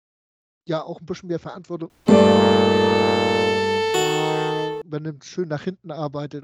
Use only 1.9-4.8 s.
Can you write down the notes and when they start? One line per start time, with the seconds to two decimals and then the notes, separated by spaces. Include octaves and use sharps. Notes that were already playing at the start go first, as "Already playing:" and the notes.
2.08 G2 A#2 A3 D#4 A4 D5
3.94 D#3 F#4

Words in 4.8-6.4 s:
übernimmt, schön nach hinten arbeitet